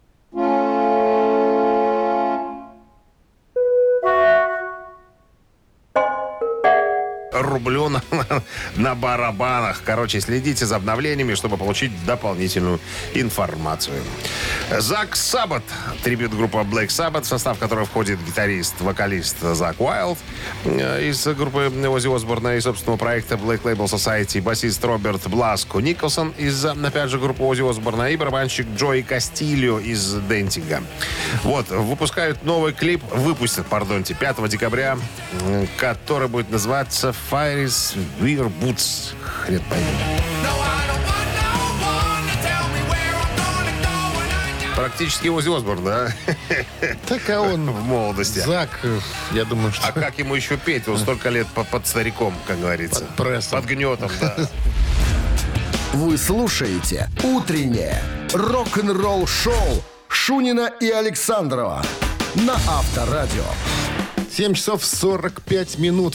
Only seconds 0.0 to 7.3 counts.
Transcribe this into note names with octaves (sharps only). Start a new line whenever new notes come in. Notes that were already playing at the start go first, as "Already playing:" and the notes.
A3 C#4 F4
B4
F#4 E5
C5 D#5 G#5 C6
A#4
G#4 D5 E5 F#5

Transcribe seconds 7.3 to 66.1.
рублю на, на барабанах. Короче, следите за обновлениями, чтобы получить дополнительную информацию. Зак Саббат, трибют группа Black Sabbath, в состав которой входит гитарист, вокалист Зак Уайлд э, из группы Ози Осборна и собственного проекта Black Label Society, басист Роберт Бласко Николсон из, опять же, группы Ози Осборна и барабанщик Джои Кастильо из Дентинга. Вот, выпускают новый клип, выпустят, пардонте, 5 декабря, который будет называться Fires Wear Boots. Хрен пойми. Практически Ози Осборн, да? Так, а он... В молодости. Зак, я думаю, что... А как ему еще петь? Он столько лет под, под стариком, как говорится. Под прессом. Под гнетом, да. Вы слушаете «Утреннее рок-н-ролл-шоу» Шунина и Александрова на Авторадио. 7 часов 45 минут